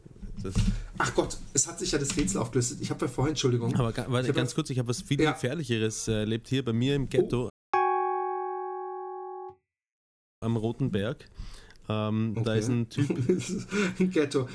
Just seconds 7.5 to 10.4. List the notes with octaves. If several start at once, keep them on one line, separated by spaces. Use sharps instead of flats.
F#4 G5 G#5 C#6